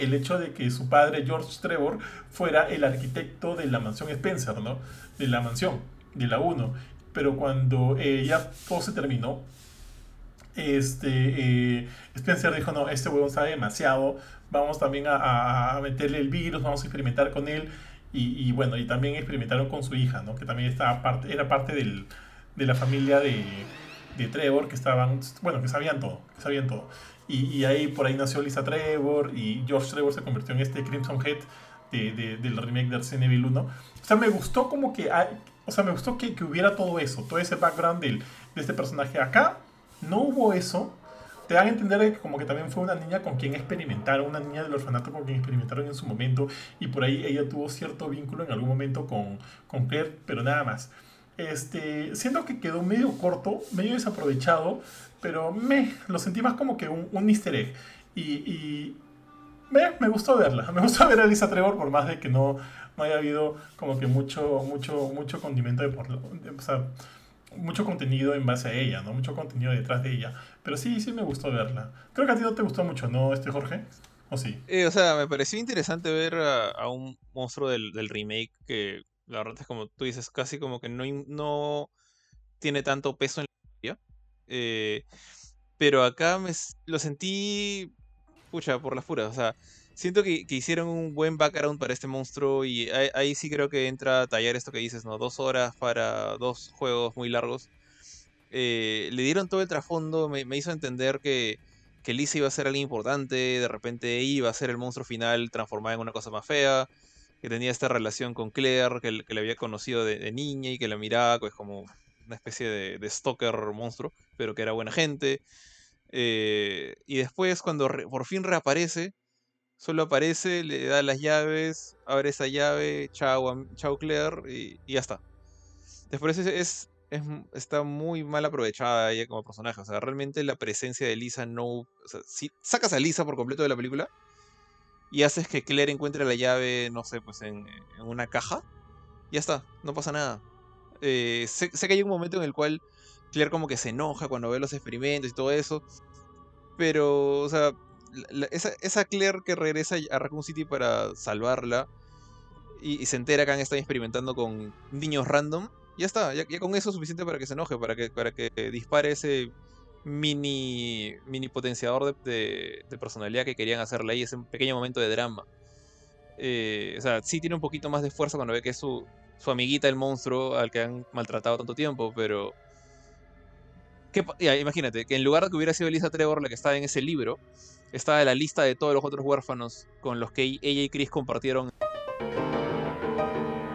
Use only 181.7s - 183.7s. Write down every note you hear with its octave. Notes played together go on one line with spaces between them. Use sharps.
D#5
D5
C5
D2 A#4
A#4
C3 D#3 A3 A4 C5
D2 A#4 D5
C3 D#3 A3
F1
D#2 D#3 A3
F1 D#5 G5
D#2 D#3 A3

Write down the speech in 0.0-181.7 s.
el hecho de que su padre, George Trevor, fuera el arquitecto de la mansión Spencer, ¿no? De la mansión, de la 1. Pero cuando eh, ya todo se terminó, este, eh, Spencer dijo, no, este huevón sabe demasiado, vamos también a, meterle el virus, vamos a experimentar con él. Y, bueno, y también experimentaron con su hija, ¿no? que también estaba parte, era parte del, de la familia de, de, Trevor, que estaban, bueno, que sabían todo, sabían todo. Y, ahí por ahí nació Lisa Trevor y George Trevor se convirtió en este Crimson Head de, del remake de Resident Evil 1. O sea, me gustó como que, o sea, me gustó que, que hubiera todo eso, todo ese background del, de este personaje acá no hubo eso, te dan a entender que como que también fue una niña con quien experimentaron, una niña del orfanato con quien experimentaron en su momento y por ahí ella tuvo cierto vínculo en algún momento con, con Claire, pero nada más. Este, siento que quedó medio corto, medio desaprovechado, pero me lo sentí más como que un, un easter egg. Y, me, me, gustó verla, me gustó ver a Lisa Trevor por más de que no, no haya habido como que mucho, mucho, mucho condimento de por... O mucho contenido en base a ella, ¿no? Mucho contenido detrás de ella. Pero sí, sí me gustó verla. Creo que a ti no te gustó mucho, ¿no, este Jorge? ¿O sí? Eh, o sea, me pareció interesante ver a, un monstruo del, remake que, la verdad es como tú dices, casi como que no, no tiene tanto peso en la historia. Eh, pero acá me, lo sentí, pucha, por las puras. O sea, siento que, hicieron un buen background para este monstruo y ahí, sí creo que entra a tallar esto que dices, ¿no? Dos horas para dos juegos muy largos. Eh, le dieron todo el trasfondo, me, hizo entender que, que Lisa iba a ser alguien importante, de repente iba a ser el monstruo final transformado en una cosa más fea, que tenía esta relación con Claire, que, le había conocido de, niña y que la miraba pues, como una especie de, de stalker monstruo, pero que era buena gente. Eh, y después, cuando por fin reaparece, solo aparece, le da las llaves, abre esa llave, chao, chao Claire, y, ya está. Después es, es, está muy mal aprovechada ella como personaje. O sea, realmente la presencia de Lisa no. O sea, si sacas a Lisa por completo de la película y haces que Claire encuentre la llave, no sé, pues en, una caja, ya está, no pasa nada. Eh, sé, sé, que hay un momento en el cual Claire como que se enoja cuando ve los experimentos y todo eso. Pero, o sea, esa, Claire que regresa a Raccoon City para salvarla y, se entera que han estado experimentando con niños random, ya está, ya, con eso es suficiente para que se enoje, para que, para que dispare ese mini, mini potenciador de, personalidad que querían hacerle ahí, ese pequeño momento de drama. Eh, o sea, sí tiene un poquito más de fuerza cuando ve que es su, su amiguita el monstruo al que han maltratado tanto tiempo, pero imagínate, que en lugar de que hubiera sido Elisa Trevor la que estaba en ese libro, estaba en la lista de todos los otros huérfanos con los que ella y Chris compartieron